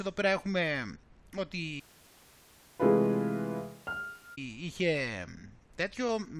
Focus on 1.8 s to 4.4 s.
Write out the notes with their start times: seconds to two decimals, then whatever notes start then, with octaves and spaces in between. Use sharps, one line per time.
2.80 C3 E3 G#3 A3 F4 B4
3.87 F6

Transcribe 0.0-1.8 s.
Εδώ πέρα έχουμε ότι